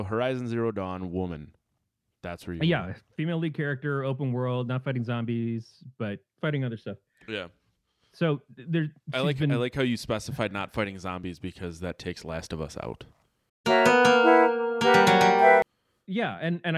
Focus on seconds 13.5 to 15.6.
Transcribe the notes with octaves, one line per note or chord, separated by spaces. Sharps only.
A#3 F#4 C#5 E5 A#5
B3
A#3
E4 B4 F#5
A#3 G4 B4 F#5 A#5
G3
F#3
G3
B4 E5 G5